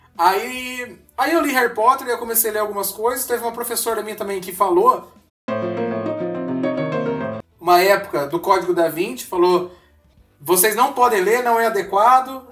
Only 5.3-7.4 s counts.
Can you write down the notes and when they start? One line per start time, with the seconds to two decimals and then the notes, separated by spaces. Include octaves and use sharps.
5.48 A2 C5
5.62 F3
5.77 A#3
5.91 A2
6.06 D#4
6.20 F3
6.34 C4
6.48 C3
6.63 D#4 C#5
6.77 D#3 C#5
6.92 A#3 C5
7.06 F2 A#4
7.20 A2 C5